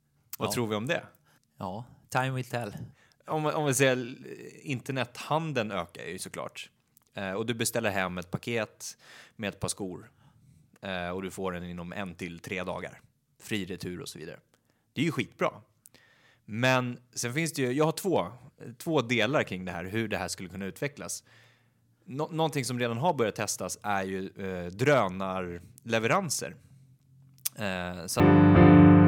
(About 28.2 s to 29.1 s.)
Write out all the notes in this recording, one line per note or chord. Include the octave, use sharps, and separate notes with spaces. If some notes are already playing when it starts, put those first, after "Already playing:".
Already playing: G2 D3 F3
G2 D3 F3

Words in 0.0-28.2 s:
Vad Ja. tror vi om det? Ja, time will tell. Om, om vi säger internethandeln ökar ju såklart. Eh, och du beställer hem ett paket med ett par skor. Eh, och du får den inom en till tre dagar. Fri retur och så vidare. Det är ju skitbra. Men sen finns det ju, jag har två, två delar kring det här, hur det här skulle kunna utvecklas. Nå- någonting som redan har börjat testas är ju eh, drönarleveranser. Eh, så